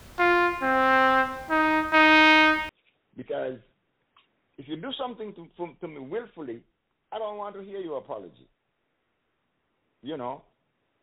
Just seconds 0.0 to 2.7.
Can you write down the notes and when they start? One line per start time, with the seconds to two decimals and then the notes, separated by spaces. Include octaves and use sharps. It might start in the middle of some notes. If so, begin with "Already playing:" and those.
0.19 F4
0.62 C4
1.50 D#4
1.93 D#4